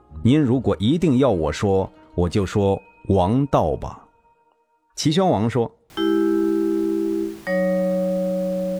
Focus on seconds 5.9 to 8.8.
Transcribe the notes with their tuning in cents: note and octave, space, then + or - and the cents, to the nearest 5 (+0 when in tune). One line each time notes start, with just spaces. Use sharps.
G#3 +10 E4 +0 G4 +0
F#3 +0 D#4 +0 C#5 +0